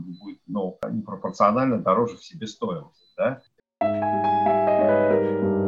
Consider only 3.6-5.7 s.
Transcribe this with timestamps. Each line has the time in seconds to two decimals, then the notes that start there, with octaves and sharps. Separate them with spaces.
3.81 G#2 E5
4.02 G#5
4.13 G3
4.24 G#5
4.46 G3 E5
4.67 D#5
4.78 G#2 C#5
4.89 B4
5.10 G3 A#4
5.42 G2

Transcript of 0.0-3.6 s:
бы будет ну, непропорционально дороже в себестоимости. Да?